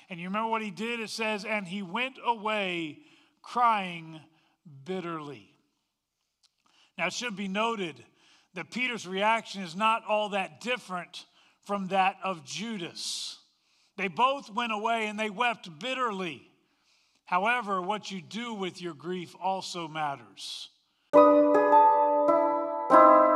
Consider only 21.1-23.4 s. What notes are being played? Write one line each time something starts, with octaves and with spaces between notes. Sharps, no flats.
D4 B4 D#6
G#4
A5
E4
C4 D#4 E4